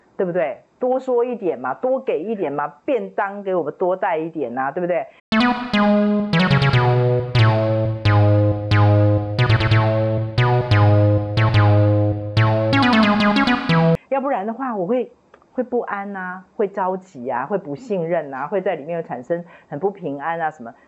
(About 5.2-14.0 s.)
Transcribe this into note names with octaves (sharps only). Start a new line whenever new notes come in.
A3
B3
G#3
E3
F#3
C#3
C#3
B2
B2
A2
G#2
G#2
B2
A2
A2
A2
B2
G#2
A2
G#2
A2
C#4
B3
A3
G#3
G#3
C#4
B3
E3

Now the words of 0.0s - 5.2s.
对不对？多说一点嘛，多给一点嘛，便当给我们多带一点呐，对不对？